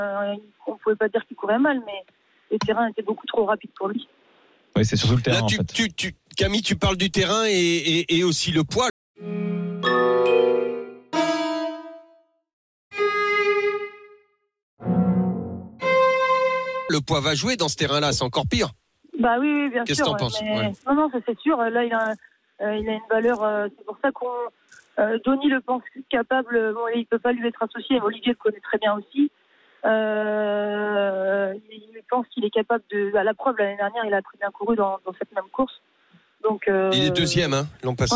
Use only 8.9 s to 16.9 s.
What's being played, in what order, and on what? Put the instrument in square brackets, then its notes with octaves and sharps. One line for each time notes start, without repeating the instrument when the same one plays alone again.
[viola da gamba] F3 G#3
[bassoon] B2 [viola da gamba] B3 F4 G4 [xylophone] C#6 D#6 A6
[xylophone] A#4 D#7
[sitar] D#4 E4
[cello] G#4
[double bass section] F#2 B2 F3 F#3 A3
F#1
[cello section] C5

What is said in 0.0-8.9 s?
euh, On pouvait pas dire qu'il courait mal, mais le terrain était beaucoup trop rapide pour lui. Oui, c'est surtout le terrain Là, en tu, fait. tu, tu, Camille, tu parles du terrain et, et, et aussi le poids.